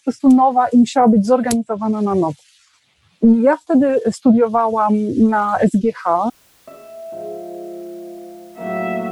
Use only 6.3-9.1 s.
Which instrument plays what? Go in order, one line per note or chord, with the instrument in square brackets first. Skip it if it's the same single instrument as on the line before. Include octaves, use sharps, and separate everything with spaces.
[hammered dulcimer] E5
G#2 F3
[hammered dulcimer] A2 A#3 [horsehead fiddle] F#3 E5